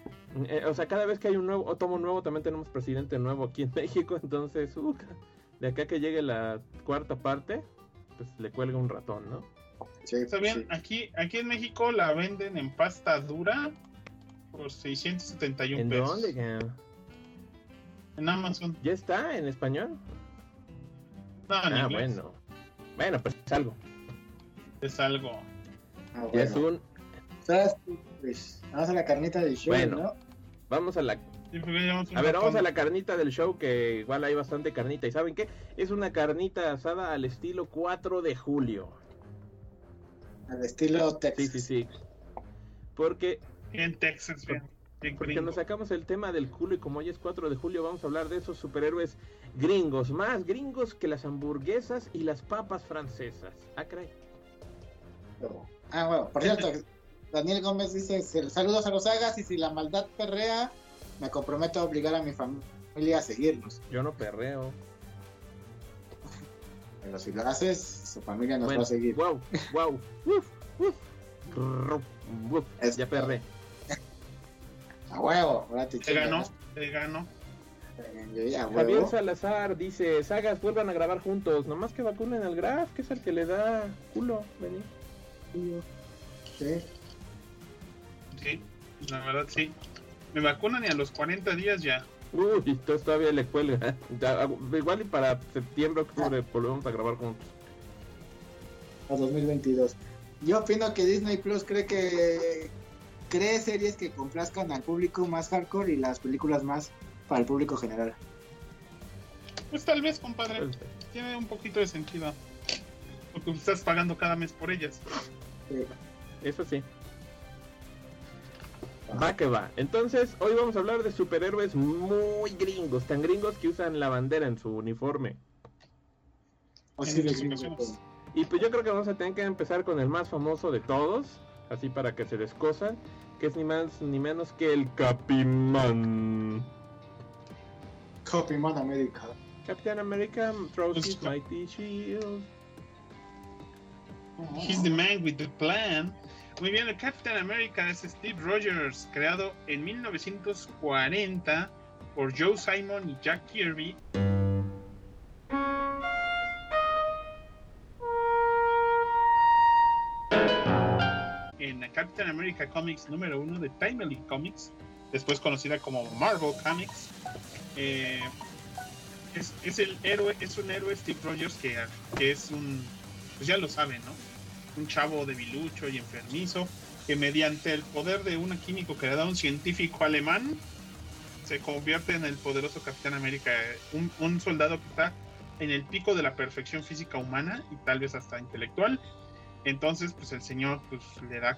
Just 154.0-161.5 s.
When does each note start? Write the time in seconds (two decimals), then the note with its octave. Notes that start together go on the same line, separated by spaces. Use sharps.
154.14 G2
155.50 C#4
156.01 F5
156.71 D#5
158.03 A#4
159.06 A#5
160.31 F3 G#3 A3 D#4 E4
160.48 B4
160.66 A#1 F#2
160.99 F5 G5